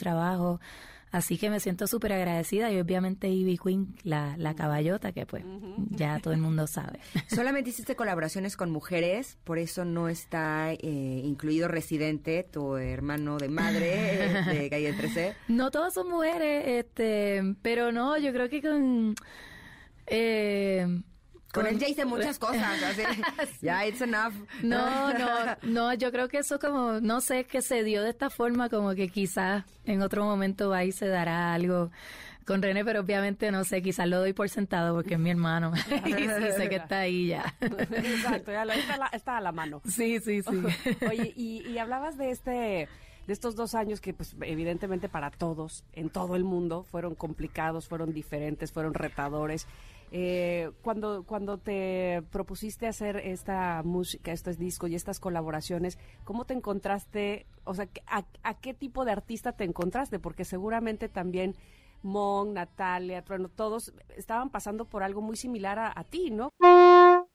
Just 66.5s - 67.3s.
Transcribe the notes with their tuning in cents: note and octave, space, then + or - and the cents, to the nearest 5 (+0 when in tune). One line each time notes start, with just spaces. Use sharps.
F4 +30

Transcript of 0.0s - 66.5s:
trabajo. Así que me siento súper agradecida y obviamente Ivy Queen, la, la caballota, que pues ya todo el mundo sabe. Solamente hiciste colaboraciones con mujeres, por eso no está eh, incluido Residente, tu hermano de madre eh, de Calle 13. No todas son mujeres, este, pero no, yo creo que con... Eh, Con él ya hice muchas cosas, así, ya it's enough. No, no, no, yo creo que eso como, no sé, que se dio de esta forma, como que quizás en otro momento ahí se dará algo con René, pero obviamente no sé, quizás lo doy por sentado porque es mi hermano y sí sé que está ahí ya. Exacto, ya lo, está, a la, está a la mano. Sí, sí, sí. Oye, y, y hablabas de este de estos dos años que pues evidentemente para todos en todo el mundo fueron complicados, fueron diferentes, fueron retadores. Eh, cuando cuando te propusiste hacer esta música, estos discos y estas colaboraciones, ¿cómo te encontraste? O sea, ¿a, a qué tipo de artista te encontraste? Porque seguramente también Mon, Natalia, Trueno, todos estaban pasando por algo muy similar a, ti, ¿no?